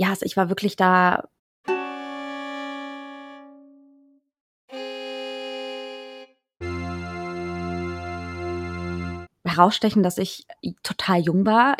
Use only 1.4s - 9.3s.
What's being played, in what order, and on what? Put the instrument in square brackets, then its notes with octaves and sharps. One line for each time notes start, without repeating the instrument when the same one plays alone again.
[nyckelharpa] C#4 D5 [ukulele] F#4 A5
[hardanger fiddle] C4 G#4
[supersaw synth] F2 F4 F5 E6 C7